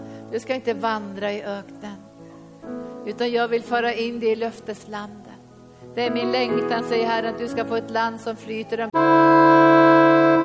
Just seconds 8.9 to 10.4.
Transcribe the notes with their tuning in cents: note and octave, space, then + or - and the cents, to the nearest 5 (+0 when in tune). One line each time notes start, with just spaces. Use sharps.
D3 +5 E4 +0 C5 +0